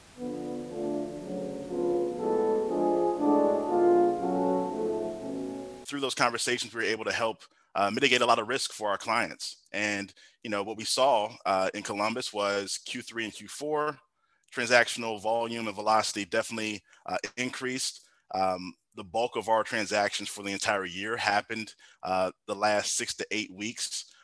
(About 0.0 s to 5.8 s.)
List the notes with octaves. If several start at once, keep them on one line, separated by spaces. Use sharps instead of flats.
D3 F3 B3
D2 D3 F3 A3 D4
D2 C#3 F#3
D2 C#3 F3 B3 F4
A2 G#3 B3 F#4 A4
F3 G#3 D4 G#4
A2 G#3 D4 F#4 A4
D3 G#3 B3 F4
B2 F#3 C#4 F#4 A4
G#2 F3 A3
B2 A3 C#4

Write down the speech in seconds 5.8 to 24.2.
through those conversations, we were able to help uh, mitigate a lot of risk for our clients. And you know what we saw uh, in Columbus was Q3 and Q4 transactional volume and velocity definitely uh, increased. Um, the bulk of our transactions for the entire year happened uh, the last six to eight weeks